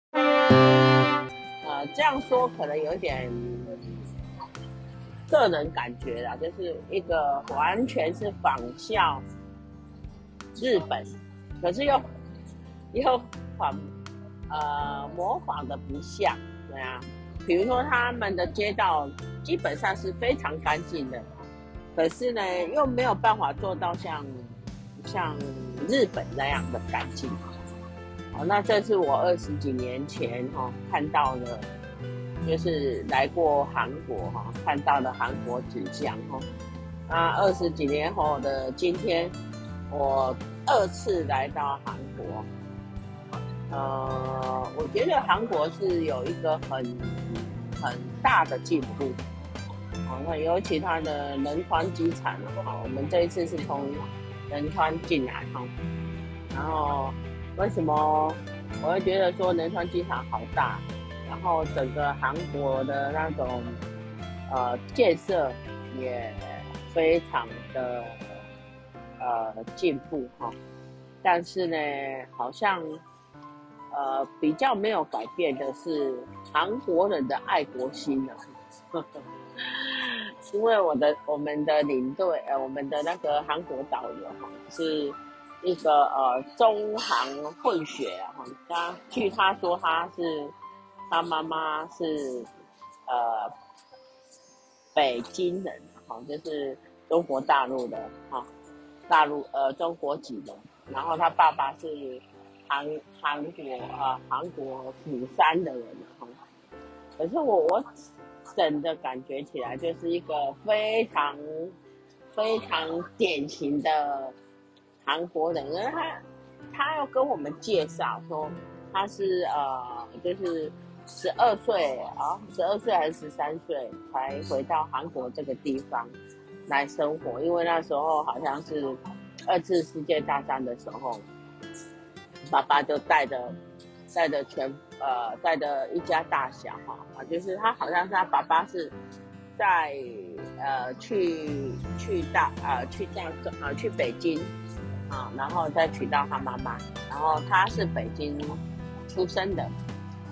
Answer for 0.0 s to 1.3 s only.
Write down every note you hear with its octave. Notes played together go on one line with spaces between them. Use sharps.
C4 D4
C3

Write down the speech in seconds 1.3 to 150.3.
呃，这样说可能有点个人感觉啦，就是一个完全是仿效日本，可是又又仿呃模仿的不像，对啊，比如说他们的街道基本上是非常干净的。可是呢，又没有办法做到像像日本那样的干净。好，那这是我二十几年前哈看到的，就是来过韩国哈看到的韩国景象哈。那二十几年后的今天，我二次来到韩国。呃，我觉得韩国是有一个很很大的进步。哦，那尤其它的仁川机场，好，我们这一次是从仁川进来哈。然后为什么我会觉得说仁川机场好大？然后整个韩国的那种呃建设也非常的呃进步哈。但是呢，好像呃比较没有改变的是韩国人的爱国心呢。呵呵因为我的我们的领队呃，我们的那个韩国导游哈，是一个呃中韩混血啊哈。他据他说他是他妈妈是呃北京人哈，就是中国大陆的哈，大陆呃中国籍的。然后他爸爸是韩韩国啊，韩国釜山的人哈。可是我我整的感觉起来就是一个非常非常典型的韩国人，因为他他要跟我们介绍说他是呃就是十二岁啊，十二岁还是十三岁才回到韩国这个地方来生活，因为那时候好像是二次世界大战的时候。爸爸就带着带着全呃带着一家大小哈啊，就是他好像是他爸爸是在呃去去大呃去大呃去北京啊，然后再娶到他妈妈，然后他是北京出生的，